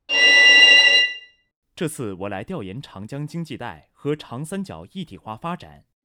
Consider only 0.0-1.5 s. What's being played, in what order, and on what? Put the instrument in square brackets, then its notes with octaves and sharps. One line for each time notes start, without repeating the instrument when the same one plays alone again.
[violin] B6 F7